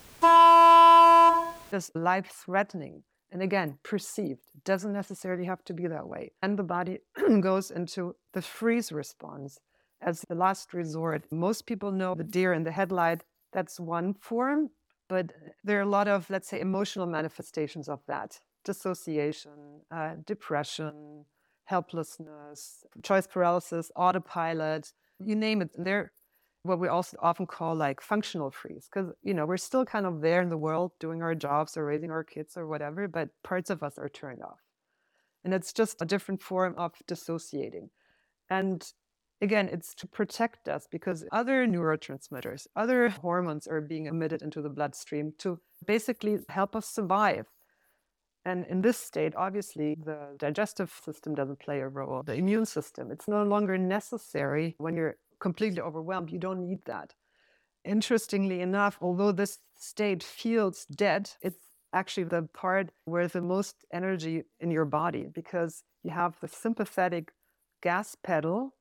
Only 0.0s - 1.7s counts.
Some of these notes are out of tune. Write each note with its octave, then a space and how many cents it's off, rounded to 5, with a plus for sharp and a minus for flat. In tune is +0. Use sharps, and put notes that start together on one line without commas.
E4 +30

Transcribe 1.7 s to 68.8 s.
as life threatening, and again, perceived, doesn't necessarily have to be that way. And the body goes into the freeze response as the last resort. Most people know the deer in the headlight, that's one form, but there are a lot of, let's say, emotional manifestations of that. Dissociation, uh, depression, helplessness, choice paralysis, autopilot, you name it. They're what we also often call like functional freeze because you know we're still kind of there in the world doing our jobs or raising our kids or whatever but parts of us are turned off. And it's just a different form of dissociating. And again it's to protect us because other neurotransmitters other hormones are being emitted into the bloodstream to basically help us survive and in this state, obviously, the digestive system doesn't play a role, the immune system. It's no longer necessary when you're completely overwhelmed. You don't need that. Interestingly enough, although this state feels dead, it's actually the part where the most energy in your body because you have the sympathetic gas pedal,